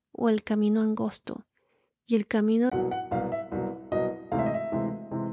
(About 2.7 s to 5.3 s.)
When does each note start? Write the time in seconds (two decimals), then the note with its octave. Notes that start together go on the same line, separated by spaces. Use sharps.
2.72 C2 B2 F#3 F#5
2.91 F#5
3.11 C2 B2 F#3 F5
3.32 E5
3.52 C2 B2 F#3
3.92 C2 B2 F#3 D#5
4.32 D2 C3 E3 G#3 F5
4.39 E5
4.46 D#5
4.54 E5
4.72 D2 C3 E3 G#3
5.11 C3 E3 G#3